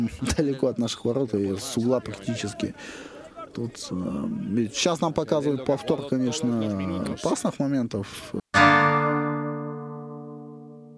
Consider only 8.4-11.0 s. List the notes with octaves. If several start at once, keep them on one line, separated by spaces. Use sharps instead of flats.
D3 A#3 B3 D4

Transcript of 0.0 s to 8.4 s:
далеко от наших ворот и с угла практически. Тут э, сейчас нам показывают повтор, конечно, опасных моментов.